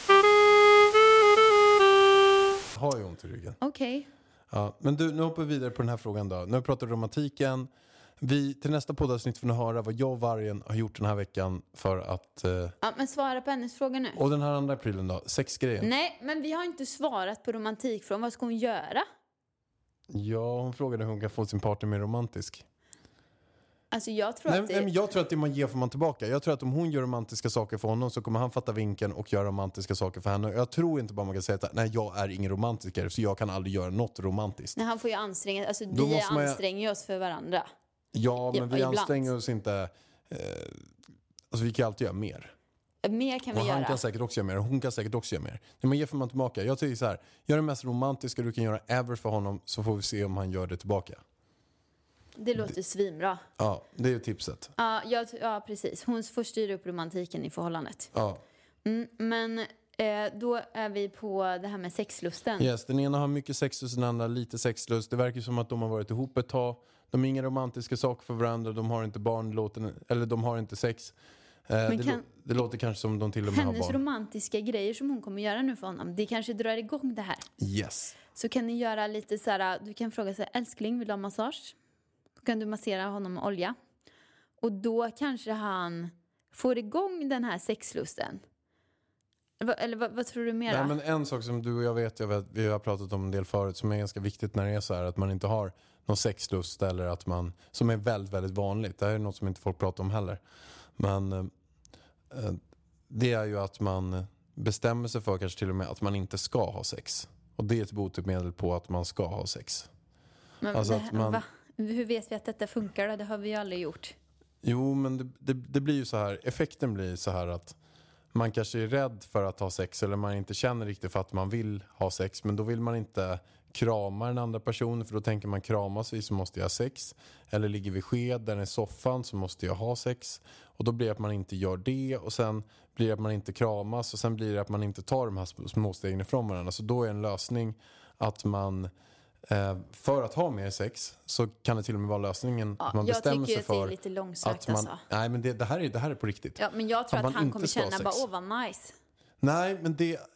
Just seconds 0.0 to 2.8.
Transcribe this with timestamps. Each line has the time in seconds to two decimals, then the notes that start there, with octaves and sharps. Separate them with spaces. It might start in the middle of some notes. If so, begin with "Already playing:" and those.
0.09 G4
0.23 G#4
0.94 A4
1.23 G#4
1.37 A4
1.51 G#4
1.79 G4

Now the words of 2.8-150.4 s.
har ju ont i ryggen. okej. Ja, men du, nu hoppar vi vidare på den här frågan då. Nu pratat om romantiken. Vi, till nästa poddavsnitt får ni höra vad jag och Vargen har gjort den här veckan för att... Eh, Ja, men svara på hennes fråga nu. och den här andra aprilen då, sexgrejen. Nej, men vi har inte svarat på romantikfrågan. Vad ska hon göra? Ja, hon frågade hur hon kan få sin partner mer romantisk. Alltså jag tror Nej, att det... nej, men jag tror att det man ger får man tillbaka. Jag tror att om hon gör romantiska saker för honom så kommer han fatta vinkeln och göra romantiska saker för henne. Jag tror inte bara man kan säga att nej, jag är ingen romantiker så jag kan aldrig göra något romantiskt. Nej, han får ju anstränga Alltså Då vi måste man anstränger oss för varandra. Ja, men Ja, vi ibland. anstränger oss inte... Eh, alltså vi kan alltid göra mer. Mer kan vi Och han göra. kan säkert också göra mer och hon kan säkert också göra mer. När man ger får man tillbaka. Jag tycker så här, gör det mest romantiska du kan göra ever för honom så får vi se om han gör det tillbaka. Det låter svinbra. Ja, det är tipset. Ja, jag, ja, precis. Hon får styra upp romantiken i förhållandet. Ja. Mm, men eh, då är vi på det här med sexlusten. Yes, den ena har mycket sexlust, den andra lite sexlust. Det verkar som att de har varit ihop ett tag. De har inga romantiska saker för varandra, de har inte barn, låter, eller de har inte sex. Eh, det, kan- lå- det låter kanske som de till och med har Hennes barn. romantiska grejer som hon kommer göra nu för honom, det kanske drar igång det här. Yes. Så kan ni göra lite så här, du kan fråga så här, älskling vill du ha massage? Då kan du massera honom med olja. Och då kanske han får igång den här sexlusten. Eller, vad- vad, tror du mer? Nej, men en sak som du och jag vet, jag vet, vi har pratat om en del förut, som är ganska viktigt när det är så här att man inte har någon sexlust eller att man, som är väldigt, väldigt vanligt. Det här är något som inte folk pratar om heller. Men eh, eh, det är ju att man bestämmer sig för kanske till och med att man inte ska ha sex. Och det är ett botemedel på att man ska ha sex. Men alltså det man- va? Hur vet vi att detta funkar då? Det har vi ju aldrig gjort. Jo, men det, det, det blir ju så här, effekten blir så här att man kanske är rädd för att ha sex eller man inte känner riktigt för att man vill ha sex. Men då vill man inte krama den andra personen för då tänker man kramas vi så måste jag ha sex. Eller ligger vid skeden i soffan så måste jag ha sex. Och då blir det att man inte gör det och sen blir det att man inte kramas och sen blir det att man inte tar de här små stegen ifrån varandra. Så då är en lösning att man för att ha mer sex så kan det till och med vara lösningen Ja, att man jag bestämmer tycker sig att det är lite långsökt, att man, alltså. Nej men det, det, här är, det här är på riktigt. Ja, men jag tror att, man han kommer känna bara, åh vad nice. Nej, men det,